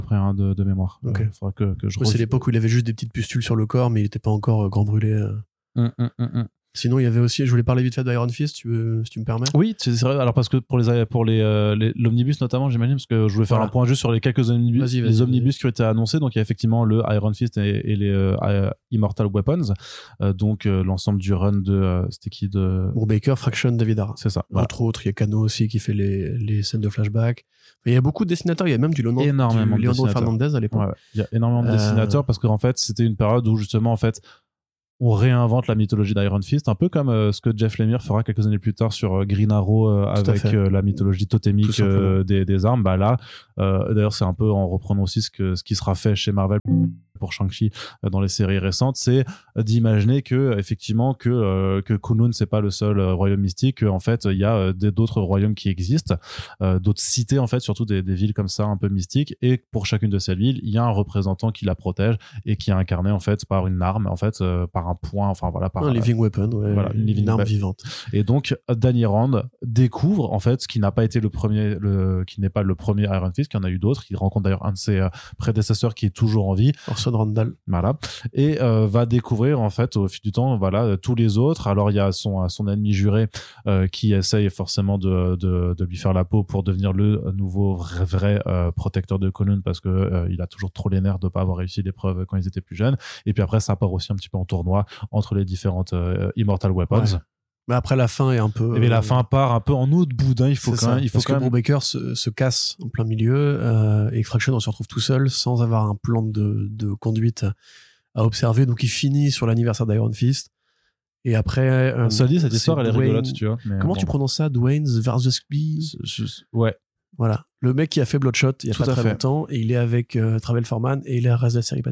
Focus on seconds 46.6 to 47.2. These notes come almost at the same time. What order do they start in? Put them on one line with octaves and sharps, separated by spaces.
G#2 C4 E3